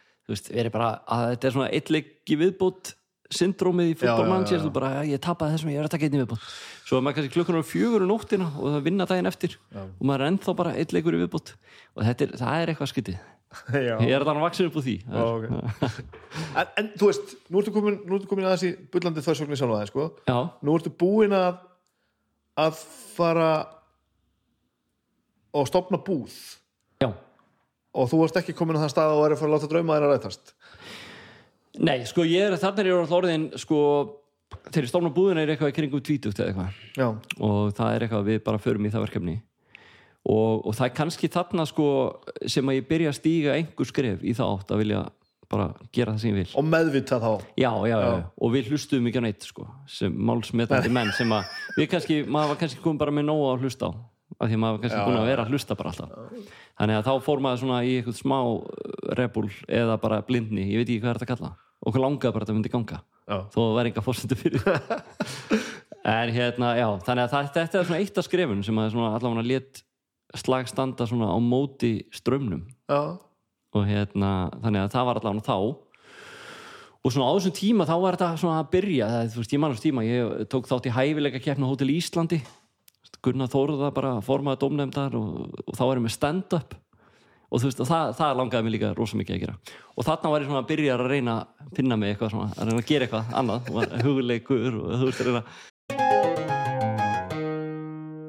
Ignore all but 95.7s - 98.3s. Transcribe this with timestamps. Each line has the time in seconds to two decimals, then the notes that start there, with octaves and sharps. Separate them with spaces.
95.90 C#4
95.98 C4 G#5
96.11 G#3
96.23 E3
96.36 D#3
96.48 C#3 G#5
96.65 C3
96.81 A2
96.98 G#2 G#5
97.14 F#2
97.30 D#3